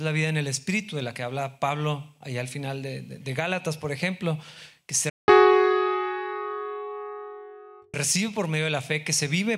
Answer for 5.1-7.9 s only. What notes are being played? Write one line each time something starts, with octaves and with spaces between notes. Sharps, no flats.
F#4 G#4